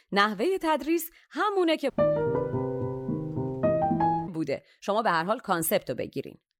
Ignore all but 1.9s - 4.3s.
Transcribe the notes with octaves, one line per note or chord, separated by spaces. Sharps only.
D#3 D5
A#4
C3
B4
C3
C3
D#3
C3
E3 D#5
G5
E3
G#5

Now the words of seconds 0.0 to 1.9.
نحوه تدریس همونه که